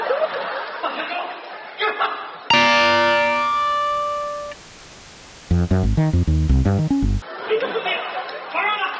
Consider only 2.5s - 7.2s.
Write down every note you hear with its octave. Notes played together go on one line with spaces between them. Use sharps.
D5 A#5
F2
F#2
G#1
D#3
F2
D#2
C2
G2
D#3
C#4
G1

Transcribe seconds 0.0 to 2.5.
放下手，给我。